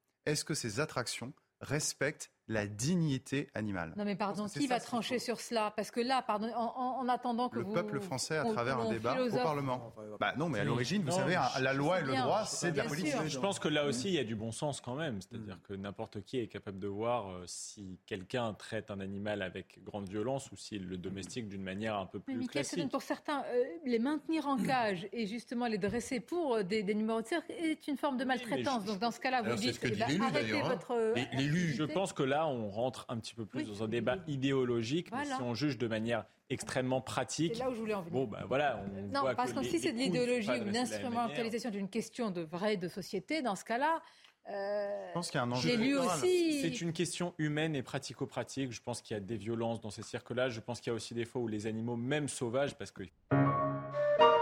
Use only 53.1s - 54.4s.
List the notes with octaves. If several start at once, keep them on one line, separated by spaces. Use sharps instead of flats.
C#2 D#5
C#6
D5
A#4 D#5 A#5 D6